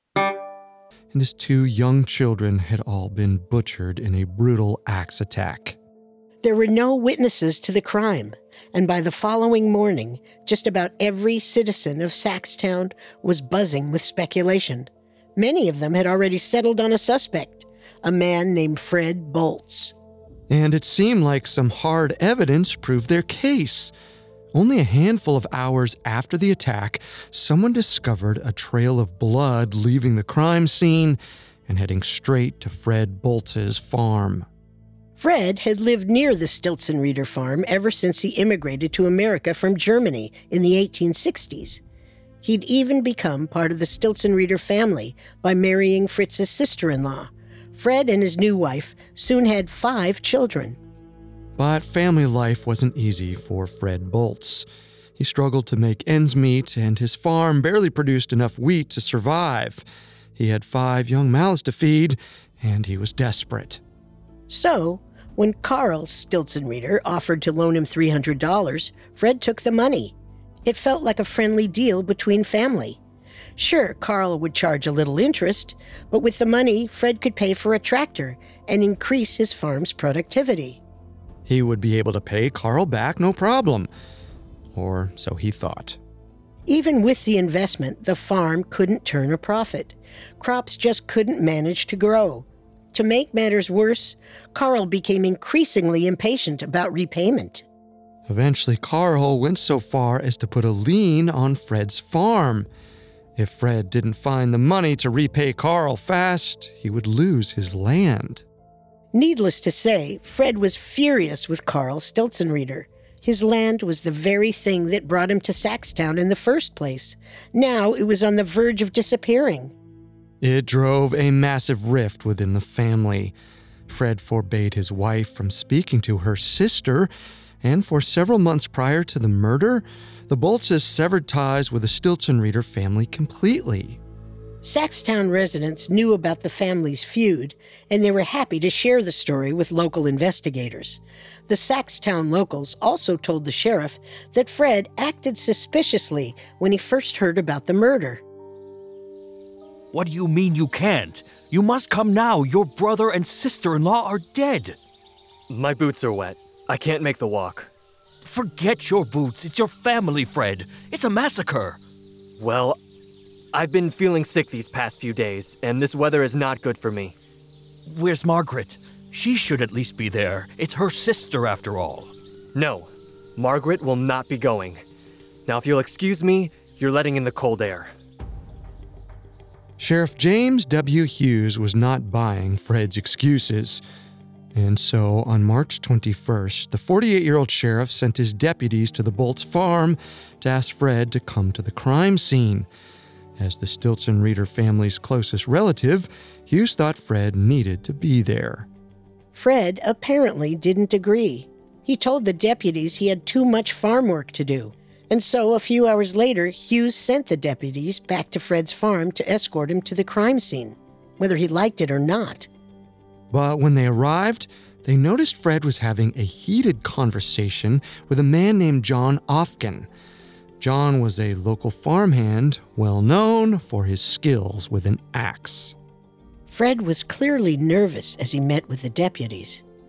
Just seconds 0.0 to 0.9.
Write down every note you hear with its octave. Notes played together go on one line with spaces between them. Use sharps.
G3